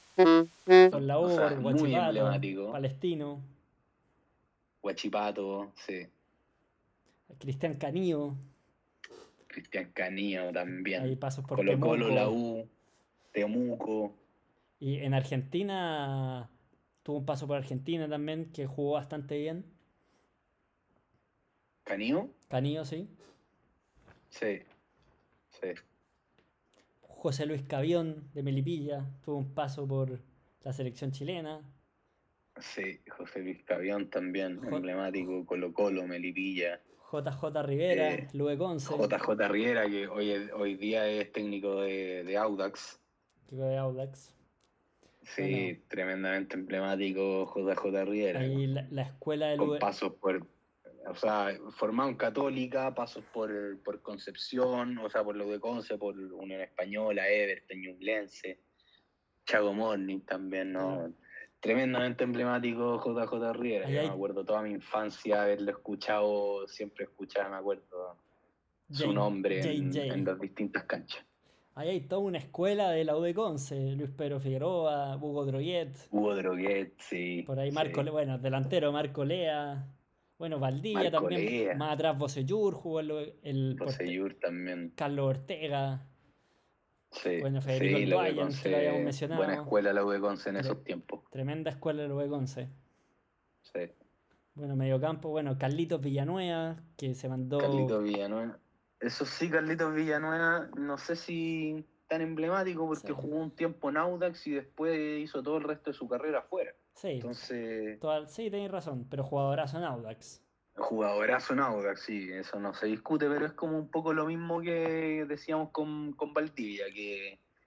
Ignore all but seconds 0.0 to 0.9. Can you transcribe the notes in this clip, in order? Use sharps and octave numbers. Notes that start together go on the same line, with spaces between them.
F#3
E3
F#3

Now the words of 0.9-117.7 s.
Por, la U, muy emblemático. Palestino. Guachipato, sí. Cristian Canillo. Cristian Canillo también. Ahí pasos por Colo Colo, la U, Temuco. Y en Argentina tuvo un paso por Argentina también que jugó bastante bien. ¿Canillo? Canillo, sí. Sí, sí. José Luis Cavión de Melipilla tuvo un paso por la selección chilena. Sí, José Luis Cavión también, emblemático, Colo Colo, Melipilla. JJ Rivera, eh, Conce. JJ Rivera, que hoy, hoy día es técnico de, Audax. Técnico de Audax. Sí, tremendamente emblemático JJ Rivera. Ahí la, escuela de Con pasos por, o sea, formado en Católica, pasos por, por Concepción, o sea, por lo de Conce, por Unión Española, Everton, Ñublense, Chago Morning también, ¿no? Tremendamente emblemático JJ Riera. Yo me acuerdo toda mi infancia haberlo escuchado, siempre escuchaba, me acuerdo su nombre en, las distintas canchas. Ahí hay toda una escuela de la UD Conce, Luis Pedro Figueroa, Hugo Droguet. Hugo Droguet, sí. Por ahí Marco, bueno, delantero Marco Lea. Bueno, Valdivia también. Más atrás Bosellur jugó el. el también. Carlos Ortega. Sí, bueno, Federico sí, Duayan, que lo habíamos mencionado. Buena escuela la UB en esos tiempos. Tremenda escuela la UB Sí. Bueno, mediocampo, bueno, Carlitos Villanueva, que se mandó. Carlitos Villanueva. Eso sí, Carlitos Villanueva, no sé si tan emblemático porque jugó un tiempo en Audax y después hizo todo el resto de su carrera afuera. Sí. Entonces. sí, tenéis razón, pero jugadorazo en Audax. Jugadorazo en Audax, sí, eso no se discute, pero es como un poco lo mismo que decíamos con, con Valdivia, que,